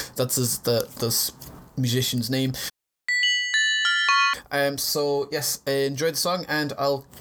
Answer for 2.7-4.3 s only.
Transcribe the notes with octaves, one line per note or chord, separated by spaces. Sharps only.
B6
F#7
A6
F6
C#6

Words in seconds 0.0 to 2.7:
That's the the musician's name.